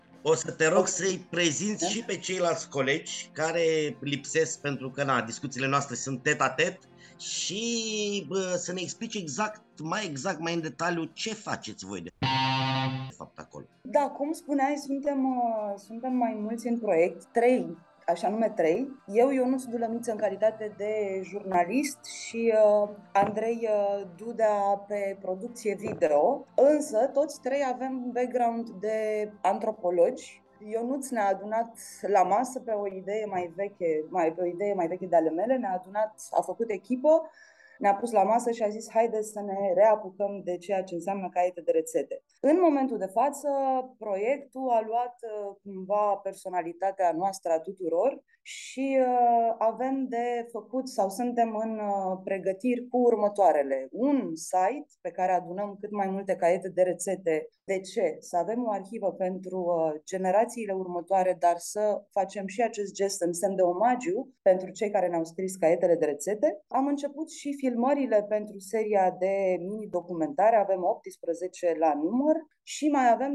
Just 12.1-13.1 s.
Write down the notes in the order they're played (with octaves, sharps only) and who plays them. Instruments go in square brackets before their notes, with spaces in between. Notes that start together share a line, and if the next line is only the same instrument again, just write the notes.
[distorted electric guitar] C3 A#5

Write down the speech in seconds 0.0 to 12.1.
O să te rog să-i prezinți și pe ceilalți colegi care lipsesc pentru că na, discuțiile noastre sunt tet-a-tet și bă, să ne explici exact, mai exact, mai în detaliu ce faceți voi de